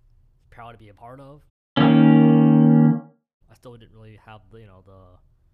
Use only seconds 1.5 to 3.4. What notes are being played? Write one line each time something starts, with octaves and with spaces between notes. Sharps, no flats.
D#3 A#3 C#4